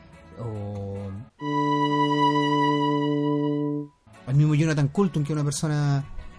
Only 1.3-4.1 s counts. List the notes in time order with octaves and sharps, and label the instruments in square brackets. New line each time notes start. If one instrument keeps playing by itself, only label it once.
[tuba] D3 [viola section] B5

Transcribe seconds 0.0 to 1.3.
o